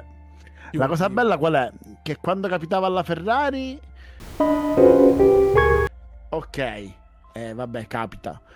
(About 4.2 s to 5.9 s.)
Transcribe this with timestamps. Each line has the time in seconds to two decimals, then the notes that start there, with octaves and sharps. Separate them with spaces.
4.40 D4 D#5 B5
4.77 C#4 F4 F#4 G#4 B4 C5
5.16 C2 G4
5.54 C#2 A2 G#4 A#4 C#6 G#6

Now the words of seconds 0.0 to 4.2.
chiunque- La cosa bella qual è? Che quando capitava alla Ferrari,